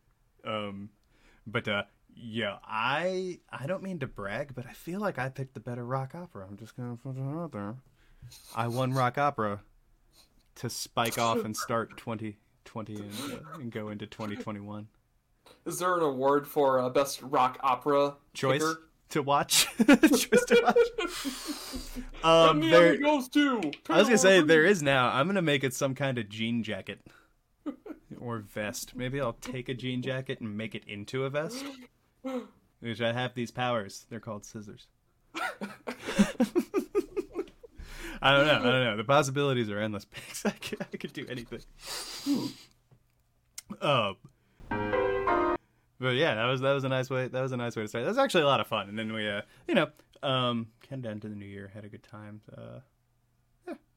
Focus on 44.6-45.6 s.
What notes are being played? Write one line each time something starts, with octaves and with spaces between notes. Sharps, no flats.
G#2
G4 B4 C5
D4 D#4 F4 A#5 C6 D6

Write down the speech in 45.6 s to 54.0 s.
but yeah, that was that was a nice way. That was a nice way to start. That was actually a lot of fun. And then we, uh, you know, um, came down to the new year, had a good time. Uh, yeah,